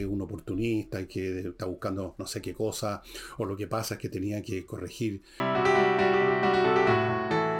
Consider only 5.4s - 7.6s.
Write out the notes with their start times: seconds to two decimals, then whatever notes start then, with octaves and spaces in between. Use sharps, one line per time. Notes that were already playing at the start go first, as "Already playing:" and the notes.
Already playing: C3 G3 E4
5.55 C3 F#4
5.65 G4
5.75 G3 F#4
5.98 G3 F#4
6.13 G4
6.21 C3
6.28 G4
6.43 G3 F#4
6.53 F#4
6.64 C3 A4
6.76 G4
6.87 A2 F#4
7.08 A2
7.30 E3 A4